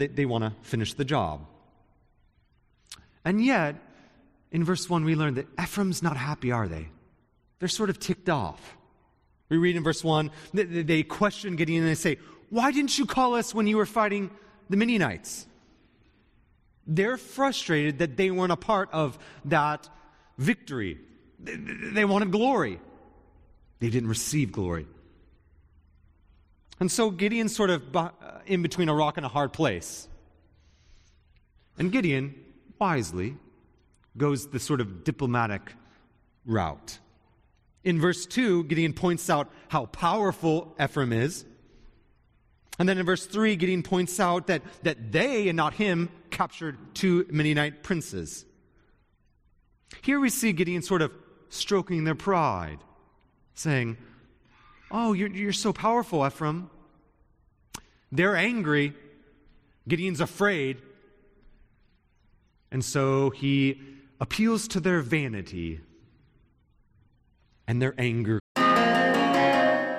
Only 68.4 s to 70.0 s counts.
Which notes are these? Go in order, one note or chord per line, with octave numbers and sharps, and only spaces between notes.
A#2 F3 G#3 C4
A#3
C4
A#3 C#4
C#3 F#3 C#4 F4
C4 D#4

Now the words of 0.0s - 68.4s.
they, they want to finish the job. And yet, in verse 1, we learn that Ephraim's not happy, are they? They're sort of ticked off. We read in verse 1, they, they question Gideon and they say, Why didn't you call us when you were fighting the Midianites? They're frustrated that they weren't a part of that victory. They, wanted glory. They didn't receive glory. And so Gideon's sort of uh, in between a rock and a hard place. And Gideon, wisely, goes the sort of diplomatic route. In verse 2, Gideon points out how powerful Ephraim is. And then in verse 3, Gideon points out that, that they, and not him, captured two Midianite princes. Here we see Gideon sort of stroking their pride, saying, Oh, you're, you're so powerful, Ephraim. They're angry. Gideon's afraid. And so he appeals to their vanity, and their anger